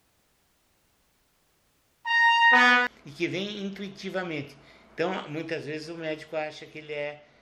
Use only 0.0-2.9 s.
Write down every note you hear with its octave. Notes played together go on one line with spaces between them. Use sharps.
A#5
B3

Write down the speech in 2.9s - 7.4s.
e que vem intuitivamente. Então, muitas vezes o médico acha que ele é,